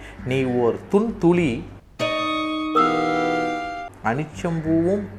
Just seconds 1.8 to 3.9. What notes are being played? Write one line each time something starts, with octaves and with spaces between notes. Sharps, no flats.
D#4 D5 D#5 C#6 D#6
E2 B2 B3 G4 A#4 F5 D#6 E6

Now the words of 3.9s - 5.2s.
அனிச்சம்பூவும்